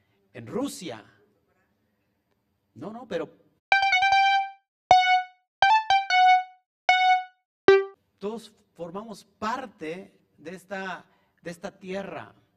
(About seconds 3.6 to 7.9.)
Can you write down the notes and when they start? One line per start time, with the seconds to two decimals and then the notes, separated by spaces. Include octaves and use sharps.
3.72 G5
3.82 G5
3.92 F#5
4.02 G5
4.12 G5
4.91 F#5
5.62 G5
5.70 A5
5.90 G5
6.10 F#5
6.89 F#5
7.68 G4